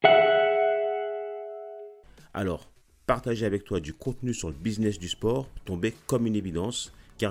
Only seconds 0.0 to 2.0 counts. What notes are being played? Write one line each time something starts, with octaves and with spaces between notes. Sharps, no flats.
G#4 E5 F#5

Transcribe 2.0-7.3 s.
Alors, partager avec toi du contenu sur le business du sport tombait comme une évidence, car